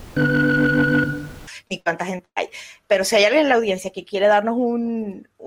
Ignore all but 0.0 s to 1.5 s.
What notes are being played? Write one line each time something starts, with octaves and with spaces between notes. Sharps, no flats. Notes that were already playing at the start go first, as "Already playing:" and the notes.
D3 B3 D4 B4 F#6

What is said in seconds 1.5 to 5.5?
ni cuánta gente hay, pero si hay alguien en la audiencia que quiere darnos un,